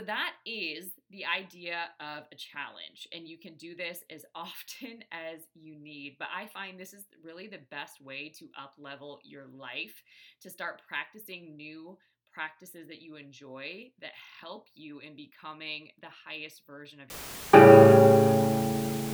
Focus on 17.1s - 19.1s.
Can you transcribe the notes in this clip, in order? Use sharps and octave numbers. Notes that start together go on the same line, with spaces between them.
A2 C#3 G3